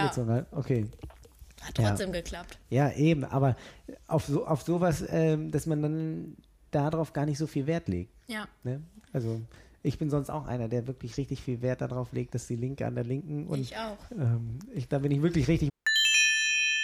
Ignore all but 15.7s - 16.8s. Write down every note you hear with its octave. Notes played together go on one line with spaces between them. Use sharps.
A6
G7
E7
D#7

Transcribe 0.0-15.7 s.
angezogen hat. Okay. Hat trotzdem geklappt. Ja, eben, aber auf so auf sowas, ähm, dass man dann darauf gar nicht so viel Wert legt. Ja. Ne? Also ich bin sonst auch einer, der wirklich richtig viel Wert darauf legt, dass die Linke an der Linken und ich auch. Ähm, ich, da bin ich wirklich richtig